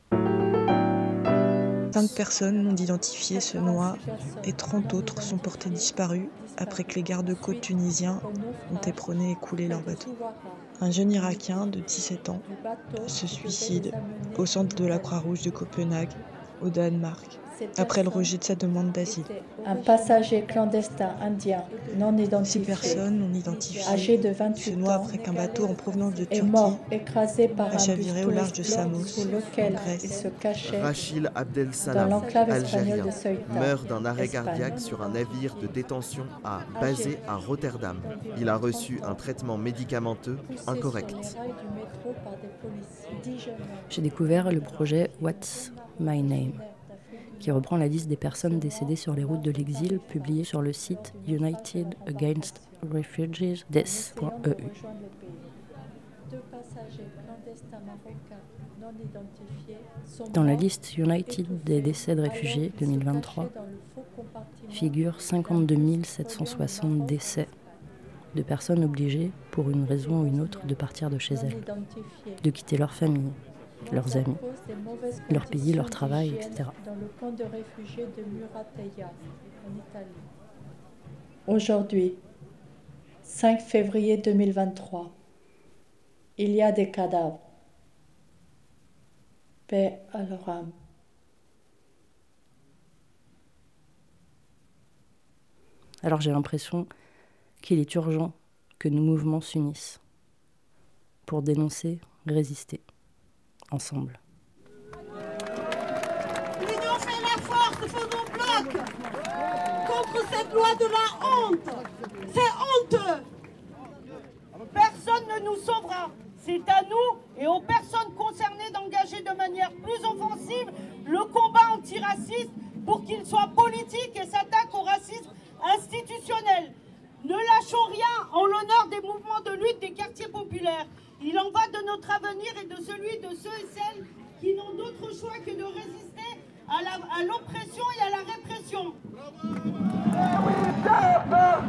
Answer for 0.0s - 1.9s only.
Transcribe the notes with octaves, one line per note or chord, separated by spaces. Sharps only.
A2 F#3 A3
G4
G4
A4
A2 F#3 B3 D4 G5
B2 G3 D4 E5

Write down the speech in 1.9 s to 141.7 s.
Cinq personnes non identifiées se noient et 30 autres sont portées disparues après que les gardes-côtes tunisiens ont éperonné et coulé leur bateau. Un jeune Irakien de 17 ans se suicide au centre de la Croix-Rouge de Copenhague, au Danemark, après le rejet de sa demande d'asile. Un passager clandestin indien non Six identifié, personnes non identifiées âgé de se 28 noient ans, après qu'un bateau en provenance de est Turquie mort écrasé par a un chaviré au large de Samos, sous lequel en Grèce. il se cachait Abdel-Salam, l'enclave espagnole algérien, de Ceuta, meurt d'un arrêt Espagne. cardiaque sur un navire de détention à, basé à Rotterdam. Il a reçu un traitement médicamenteux incorrect. J'ai découvert le projet What's My Name, qui reprend la liste des personnes décédées sur les routes de l'exil publiée sur le site United Against Refugees Death.eu. Dans la liste United des décès de réfugiés alors qu'ils se 2023 cachaient dans le faux compartiment figurent 52 760 décès de personnes obligées, pour une raison ou une autre, de partir de chez elles, de quitter leur famille, leurs amis, leur pays, leur travail, etc. Dans le camp de réfugiés de Murateya, en Italie. Aujourd'hui, 5 février 2023, il y a des cadavres. Paix à leur âme. Alors j'ai l'impression qu'il est urgent que nos mouvements s'unissent pour dénoncer, résister, ensemble. La force, faisons bloc contre cette loi de la honte. C'est honteux. Personne ne nous sauvera. C'est à nous et aux personnes concernées d'engager de manière plus offensive le combat antiraciste pour qu'il soit politique et s'attaque au racisme institutionnel. Ne lâchons rien en l'honneur des mouvements de lutte des quartiers populaires Il en va de notre avenir et de celui de ceux et celles qui n'ont d'autre choix que de résister à l'oppression et à la répression.